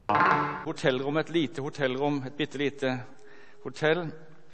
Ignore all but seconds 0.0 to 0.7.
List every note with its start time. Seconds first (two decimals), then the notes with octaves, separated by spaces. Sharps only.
0.09 G#2
0.15 D3
0.20 F3
0.26 F#3
0.31 D3